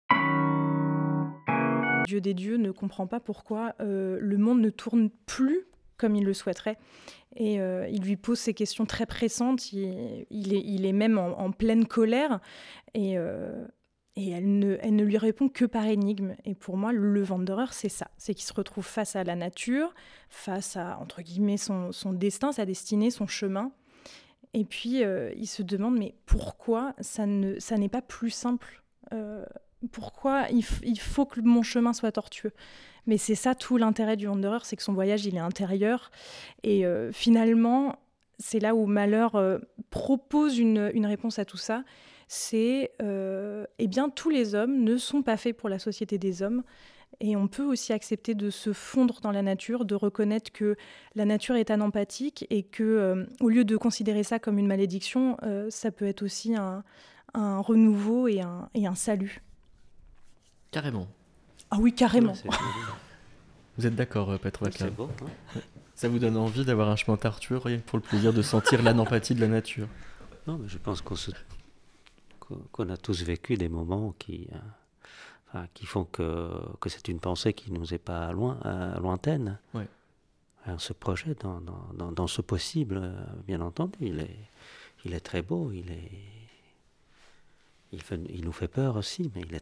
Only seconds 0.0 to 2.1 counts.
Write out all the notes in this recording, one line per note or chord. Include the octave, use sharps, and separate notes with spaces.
D#3 F#3 A#3 C#4 B5
C#3 E3 A#3 G#5
F#5